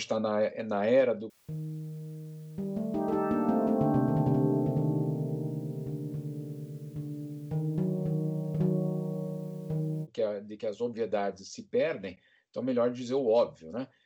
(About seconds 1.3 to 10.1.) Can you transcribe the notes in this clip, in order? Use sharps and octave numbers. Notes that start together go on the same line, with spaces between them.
D#3
G3
A3
D#4 G4
A4
D#4 G4
A#3 D4
A3 C4
A3 C4
D3
C3
D#3
D3
C3
D3
D3
D#3
D3
D3
D3
D#3
F#3
D#3
D#3
F#3
D#3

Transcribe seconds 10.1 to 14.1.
que a, de que as obviedades se perdem então, melhor dizer o óbvio, né?